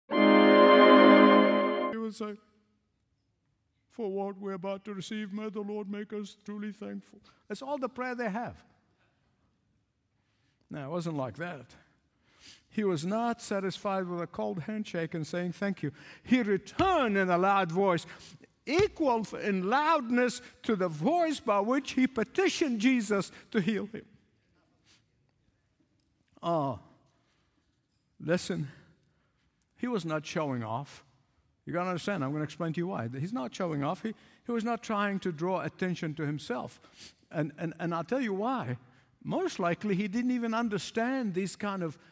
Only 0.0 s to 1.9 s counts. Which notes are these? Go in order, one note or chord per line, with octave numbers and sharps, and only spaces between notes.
G#3 C4 D#4 F4 D5 C6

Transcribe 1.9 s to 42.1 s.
he would say, For what we're about to receive, may the Lord make us truly thankful. That's all the prayer they have. Now, it wasn't like that. He was not satisfied with a cold handshake and saying thank you. He returned in a loud voice, equal in loudness to the voice by which he petitioned Jesus to heal him. Oh, listen, he was not showing off. You got to understand, I'm going to explain to you why. He's not showing off. He, he was not trying to draw attention to himself. And, and, and I'll tell you why. Most likely, he didn't even understand these kind of